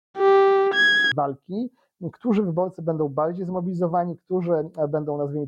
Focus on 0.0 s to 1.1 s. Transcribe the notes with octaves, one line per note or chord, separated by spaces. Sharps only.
G4
G#6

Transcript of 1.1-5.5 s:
walki, którzy wyborcy będą bardziej zmobilizowani, którzy będą, nazwijmy